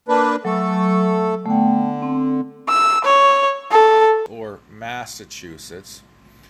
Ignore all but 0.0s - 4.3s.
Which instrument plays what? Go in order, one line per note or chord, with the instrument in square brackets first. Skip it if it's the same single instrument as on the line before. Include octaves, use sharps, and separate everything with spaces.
[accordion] A#3 D4 B4
[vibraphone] F#3 C#6 [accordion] A3 A4
[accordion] D3 [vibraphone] A3 B3 G5
[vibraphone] C4
[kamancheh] E6
C#5
A4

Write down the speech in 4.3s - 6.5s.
or Massachusetts,